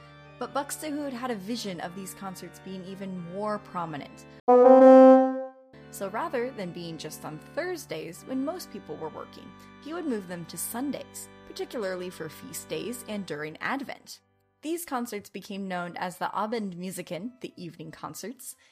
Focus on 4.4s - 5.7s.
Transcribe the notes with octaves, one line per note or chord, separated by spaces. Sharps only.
B3
C4
C4